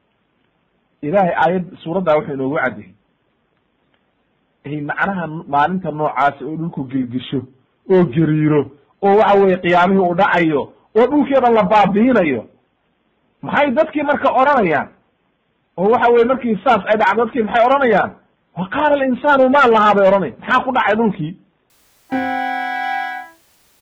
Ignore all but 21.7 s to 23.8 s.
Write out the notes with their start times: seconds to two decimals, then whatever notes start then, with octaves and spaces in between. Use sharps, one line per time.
22.12 C4 E4 F#5 G5